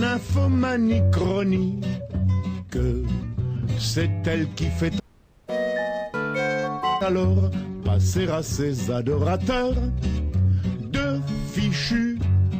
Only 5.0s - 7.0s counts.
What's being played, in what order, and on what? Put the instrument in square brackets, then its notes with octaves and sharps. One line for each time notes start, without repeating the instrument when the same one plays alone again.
[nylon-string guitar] F#3 A#3 B3 [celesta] B4 [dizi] D#5
[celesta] G#5 A6
[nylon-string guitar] D3 A3 B4 [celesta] F6
[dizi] C5 [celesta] F#5 C#7
[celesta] F#5 C#6
[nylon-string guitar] D#2 F#3 A4 [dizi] F#5 [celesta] C6 B6 F#7